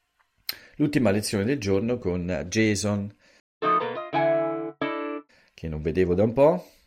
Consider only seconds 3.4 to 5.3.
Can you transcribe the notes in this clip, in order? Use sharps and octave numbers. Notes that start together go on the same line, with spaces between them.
F3 A3 A#3 D#4 F#4 A4
B2 A#3 A4 B4 A#5
F4 D#5
D3 E3 E4 F#5 G#5
D4 E4 A4 D#5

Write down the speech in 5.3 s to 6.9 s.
che non vedevo da un po',